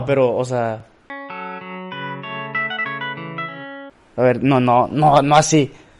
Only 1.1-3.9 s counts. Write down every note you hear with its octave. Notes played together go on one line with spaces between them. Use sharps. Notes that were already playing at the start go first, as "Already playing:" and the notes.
Already playing: C#4
F#3 A4
F#3
C#3 B4
A3 C#5
A3 E5
F#5
E5
C#3 C#5
B4
E3
E5
C#4